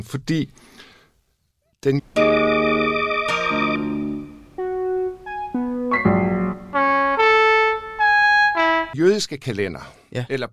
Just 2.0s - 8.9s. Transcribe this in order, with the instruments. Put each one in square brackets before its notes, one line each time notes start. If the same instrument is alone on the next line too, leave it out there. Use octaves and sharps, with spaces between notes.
[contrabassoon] D#2 [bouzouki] G#3 [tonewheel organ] D#5 D6
[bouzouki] F3 A#4
[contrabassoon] D2
[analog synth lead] F#4
G#5
B3
[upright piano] C#6 B6 C7
[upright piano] A#1 [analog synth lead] F#3
[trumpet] C#4
A4
G#5
E4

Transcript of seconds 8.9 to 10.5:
jødiske kalender, Ja. eller